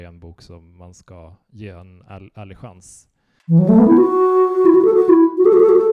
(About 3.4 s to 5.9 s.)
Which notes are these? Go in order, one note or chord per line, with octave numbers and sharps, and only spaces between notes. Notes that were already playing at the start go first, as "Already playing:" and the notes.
E3
F#3
A3
B3
E4
F#4
E4
F#4
A4
F#4
E4
F#4
A4
F#4
A4
F#4
A4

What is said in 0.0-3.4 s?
är en bok som man ska ge en ärlig chans.